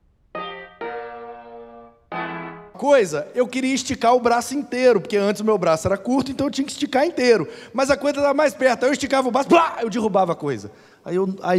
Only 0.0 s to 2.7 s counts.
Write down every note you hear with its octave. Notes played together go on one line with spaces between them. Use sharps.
F3 G4 D#5
A#2 A#3 A#4
E2 G#3 B3 E4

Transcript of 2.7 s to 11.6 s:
coisa, eu queria esticar o braço inteiro, porque antes o meu braço era curto, então eu tinha que esticar inteiro. Mas a coisa estava mais perto, aí eu esticava o braço, blá, eu derrubava a coisa. Aí, eu, aí